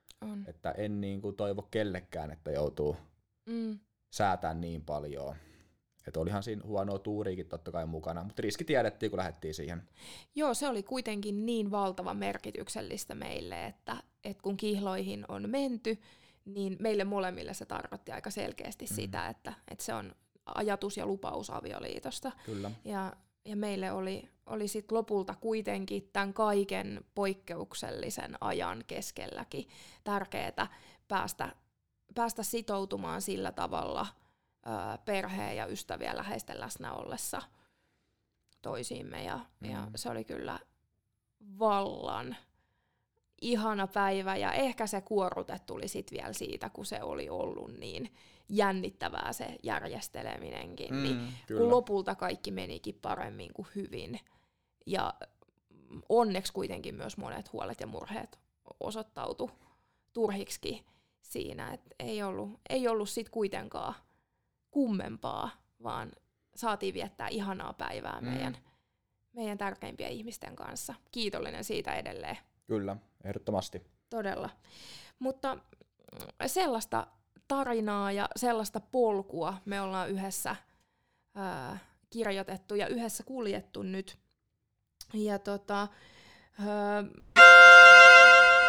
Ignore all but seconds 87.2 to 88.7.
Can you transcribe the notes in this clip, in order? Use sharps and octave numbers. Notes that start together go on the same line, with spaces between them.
C5 F5